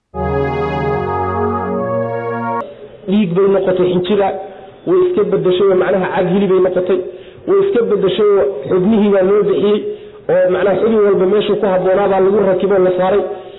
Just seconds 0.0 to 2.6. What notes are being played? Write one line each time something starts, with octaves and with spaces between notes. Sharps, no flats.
D#2 C#3 F#3 G#4
F#2 F#3 A#3
A#2 A#3 C#5
A#4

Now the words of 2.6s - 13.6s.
dhiig bay noqotay xinjira way iska bedeshayoo macnaha cag hilibay noqotay. Way iska bedeshayoo xubnihii baa loo bixiyey oo macnaha xubin walba meeshuu ku habboonaabaa lagu rakiboo la saaray.